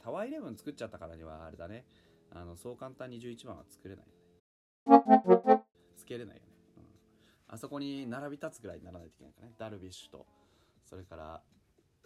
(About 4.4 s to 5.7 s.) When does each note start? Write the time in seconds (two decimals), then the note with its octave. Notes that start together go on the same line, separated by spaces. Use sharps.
4.89 A#3 C#4
5.08 A3 C4
5.27 F#3 A#3
5.46 A3 C4